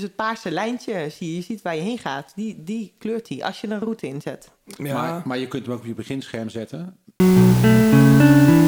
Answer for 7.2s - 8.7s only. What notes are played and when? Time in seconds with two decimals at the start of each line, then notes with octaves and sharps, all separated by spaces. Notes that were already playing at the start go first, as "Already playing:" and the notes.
Already playing: F#3
7.36 B1
7.64 A3
7.92 C#3
8.20 D4
8.48 E3